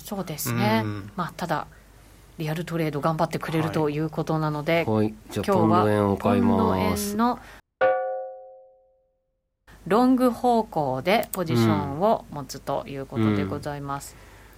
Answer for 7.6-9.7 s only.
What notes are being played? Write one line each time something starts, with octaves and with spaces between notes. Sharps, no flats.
G#4 C5 D#5 F#5